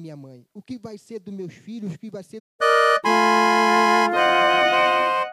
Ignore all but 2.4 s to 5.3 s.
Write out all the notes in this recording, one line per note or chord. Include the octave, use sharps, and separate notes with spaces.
A#4 D5 D#5 F#6
A3 F4 G#5 B5 C6
C5 D#5 F#5
C5